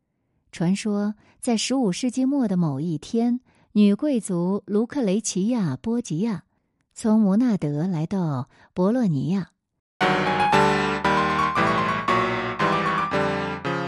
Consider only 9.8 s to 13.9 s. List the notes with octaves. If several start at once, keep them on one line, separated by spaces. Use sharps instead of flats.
G1 G2 D#3 F#3 F#5
G#5
G#5
D2 D3 G3 A5
D#2 D#3 G3 B5
C6
C6
C#6
C6
B1 A2 E3 G3 D6
C#6
C6
C#6
B1 A#2 F#3 C#6
G#1 G#2 E3 G3 C6
D6
C#6
D6
F2 D3 G3
C#3 F3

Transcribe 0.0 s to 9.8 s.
传说，在十五世纪末的某一天，女贵族卢克雷奇亚·波吉亚从摩纳德来到博洛尼亚。